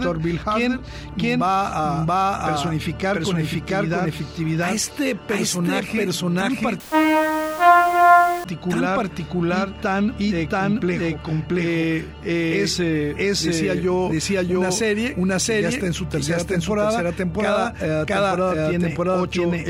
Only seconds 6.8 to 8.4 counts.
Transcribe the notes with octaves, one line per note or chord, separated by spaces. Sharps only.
D#4
F4
F4